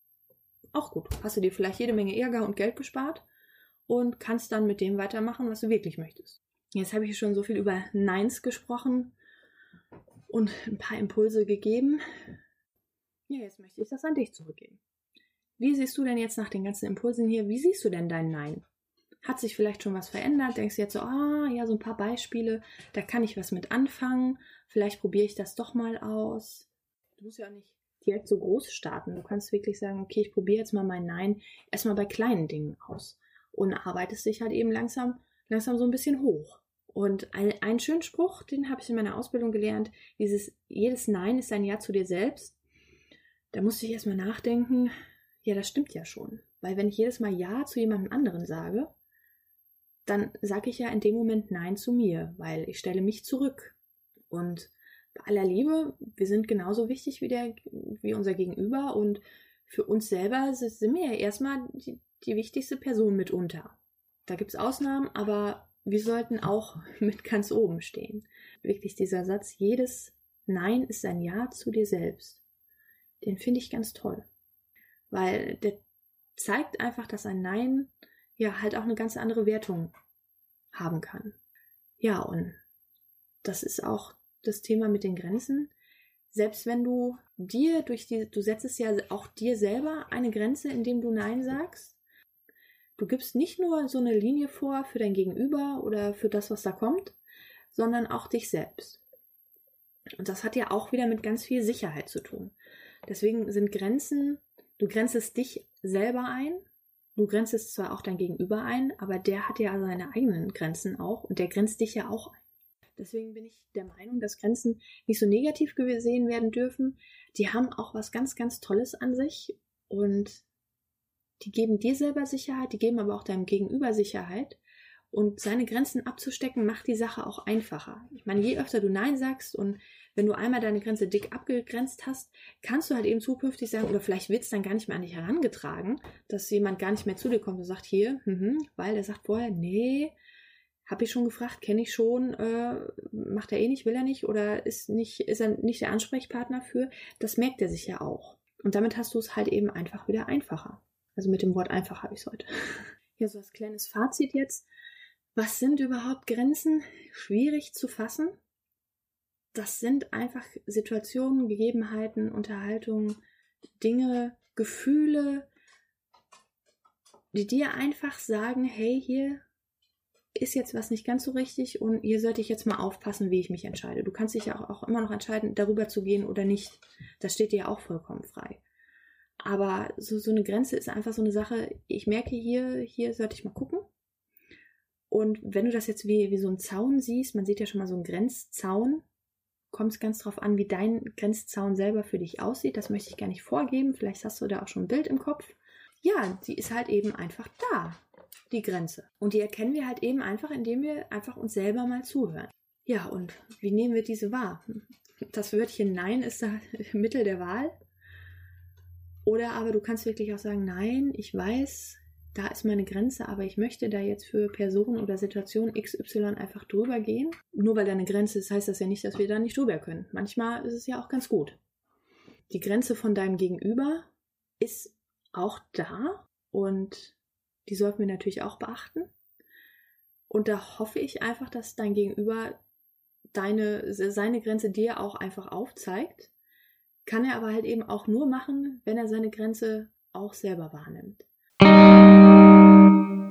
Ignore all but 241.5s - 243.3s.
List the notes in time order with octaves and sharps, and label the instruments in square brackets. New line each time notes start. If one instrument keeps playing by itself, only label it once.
[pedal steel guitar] G3 D#4